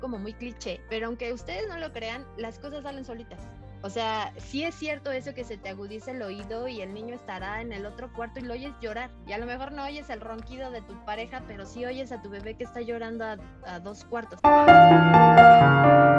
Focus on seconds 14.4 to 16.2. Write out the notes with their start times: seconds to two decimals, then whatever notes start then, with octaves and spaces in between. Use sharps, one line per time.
14.44 D4 A5
14.67 E3 F5
14.91 E3
15.14 A#3 A5
15.37 A#3 F5
15.61 C#3
15.84 D4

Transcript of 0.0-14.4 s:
como muy cliché, pero aunque ustedes no lo crean, las cosas salen solitas. O sea, sí es cierto eso que se te agudiza el oído y el niño estará en el otro cuarto y lo oyes llorar. Y a lo mejor no oyes el ronquido de tu pareja, pero sí oyes a tu bebé que está llorando a, a dos cuartos.